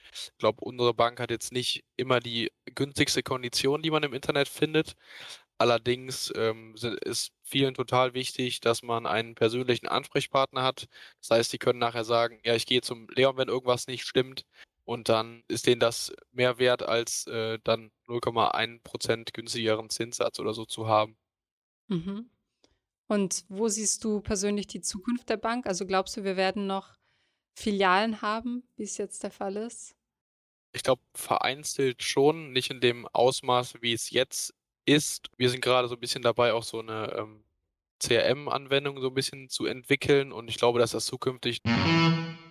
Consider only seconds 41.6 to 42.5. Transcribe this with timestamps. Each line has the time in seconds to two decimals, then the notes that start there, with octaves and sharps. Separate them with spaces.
41.66 A#2
41.75 F#2
41.84 E3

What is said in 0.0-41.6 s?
ich glaube, unsere Bank hat jetzt nicht immer die günstigste Kondition, die man im Internet findet. Allerdings ähm, ist vielen total wichtig, dass man einen persönlichen Ansprechpartner hat. Das heißt, die können nachher sagen, ja, ich gehe zum Leon, wenn irgendwas nicht stimmt. Und dann ist denen das mehr wert, als äh, dann 0,1% günstigeren Zinssatz oder so zu haben. Mhm. Und wo siehst du persönlich die Zukunft der Bank? Also glaubst du, wir werden noch Filialen haben, wie es jetzt der Fall ist? Ich glaube, vereinzelt schon, nicht in dem Ausmaß, wie es jetzt ist. Wir sind gerade so ein bisschen dabei, auch so eine ähm, CRM-Anwendung so ein bisschen zu entwickeln und ich glaube, dass das zukünftig